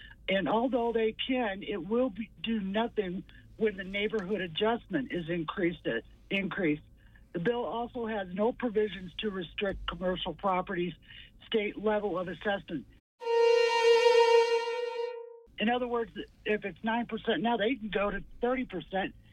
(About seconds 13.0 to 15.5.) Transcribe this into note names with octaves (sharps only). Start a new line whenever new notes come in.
A#4 B4